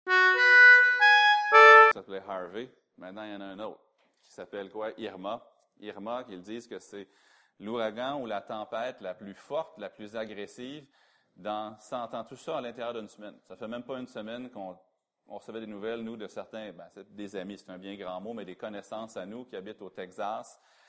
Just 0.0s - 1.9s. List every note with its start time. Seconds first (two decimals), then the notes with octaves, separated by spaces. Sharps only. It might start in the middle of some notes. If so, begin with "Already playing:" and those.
0.09 F#4
0.36 B4
1.01 G#5
1.53 A4 D5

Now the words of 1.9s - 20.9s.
s'appelait Harvey. Maintenant, il y en a un autre qui s'appelle quoi? Irma. Irma, qu'ils disent que c'est l'ouragan ou la tempête la plus forte, la plus agressive dans, ça entend tout ça à l'intérieur d'une semaine. Ça fait même pas une semaine qu'on recevait des nouvelles, nous, de certains, ben, des amis, c'est un bien grand mot, mais des connaissances à nous qui habitent au Texas,